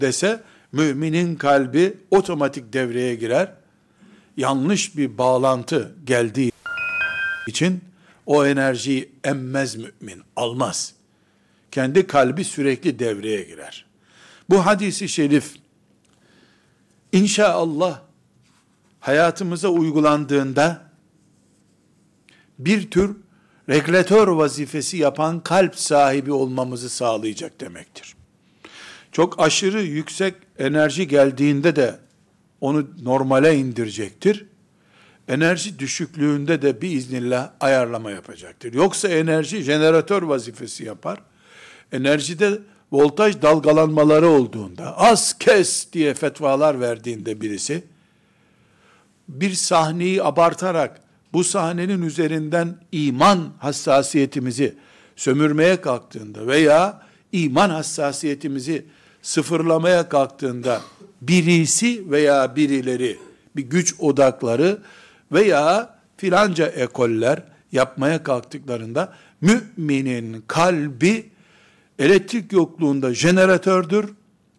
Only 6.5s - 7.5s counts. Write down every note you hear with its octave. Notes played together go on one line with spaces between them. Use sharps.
F6
D#7
D#7
G6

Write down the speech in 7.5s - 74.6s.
için o enerjiyi emmez mümin, almaz. Kendi kalbi sürekli devreye girer. Bu hadisi şerif inşallah hayatımıza uygulandığında bir tür regülatör vazifesi yapan kalp sahibi olmamızı sağlayacak demektir. Çok aşırı yüksek enerji geldiğinde de onu normale indirecektir. Enerji düşüklüğünde de bir iznillah ayarlama yapacaktır. Yoksa enerji jeneratör vazifesi yapar. Enerjide voltaj dalgalanmaları olduğunda, az kes diye fetvalar verdiğinde birisi, bir sahneyi abartarak, bu sahnenin üzerinden iman hassasiyetimizi sömürmeye kalktığında veya iman hassasiyetimizi sıfırlamaya kalktığında birisi veya birileri, bir güç odakları veya filanca ekoller yapmaya kalktıklarında müminin kalbi elektrik yokluğunda jeneratördür,